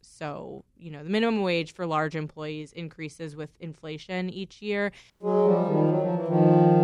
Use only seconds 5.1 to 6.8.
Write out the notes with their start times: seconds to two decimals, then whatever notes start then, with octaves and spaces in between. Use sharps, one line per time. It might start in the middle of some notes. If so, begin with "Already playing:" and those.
5.23 F#3 G#3
5.45 F3 G3
5.67 D#3 F3
5.89 F#3
6.02 F3
6.15 E3
6.28 D#3 F3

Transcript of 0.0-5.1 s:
So, you know, the minimum wage for large employees increases with inflation each year.